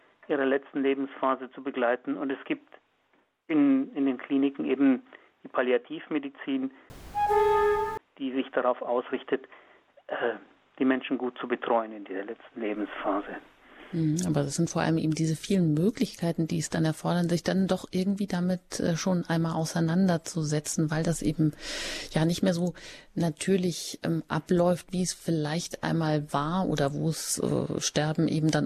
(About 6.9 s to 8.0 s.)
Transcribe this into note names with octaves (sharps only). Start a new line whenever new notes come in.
G#5
G#4 A4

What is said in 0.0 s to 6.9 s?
ihrer letzten Lebensphase zu begleiten. Und es gibt in, in den Kliniken eben die Palliativmedizin,